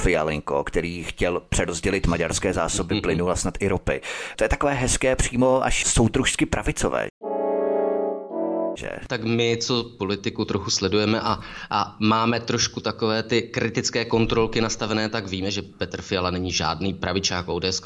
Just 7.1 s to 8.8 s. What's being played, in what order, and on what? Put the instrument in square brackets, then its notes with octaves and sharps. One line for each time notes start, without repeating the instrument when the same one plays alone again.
[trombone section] G3 A3 C#4 D#4 G4 G#4
F#3 A#3 D4 E4